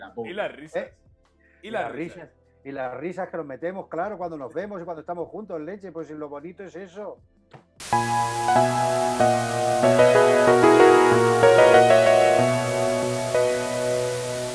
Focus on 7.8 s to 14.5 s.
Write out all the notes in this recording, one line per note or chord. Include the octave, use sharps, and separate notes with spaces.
A#2 G#5 B5
F#5
B2 E5 G#5
A#2 D#5 F#5
B2 C#5 E5
B4 D#5
G#4 B4
B2 F#4 A#4
E4 G#4
F#4 A#4
A#2
A#4 C#5
B4 D#5
A#2 D#5 F#5
C#5 E5
C#5 E5
B2
B2
B4 D#5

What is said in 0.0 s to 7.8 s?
Y las risas. Y las risas. Y las risas que nos metemos, claro, cuando nos vemos y cuando estamos juntos, leche, pues lo bonito es eso.